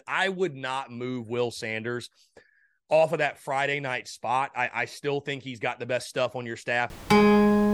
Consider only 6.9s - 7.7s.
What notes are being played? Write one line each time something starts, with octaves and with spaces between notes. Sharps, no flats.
G#3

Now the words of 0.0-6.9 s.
I would not move Will Sanders off of that Friday night spot. I, I still think he's got the best stuff on your staff.